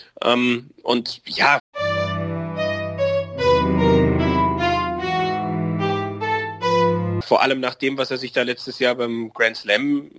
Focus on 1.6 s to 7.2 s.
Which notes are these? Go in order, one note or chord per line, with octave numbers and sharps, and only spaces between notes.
G2 E3 D5
D#5
C#5
E2 C3 D#3 F#3 B4
A#4
E4
F4
G#2 E3 F#4
G4
A4
G#2 F3 B4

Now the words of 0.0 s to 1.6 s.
Ähm, und ja,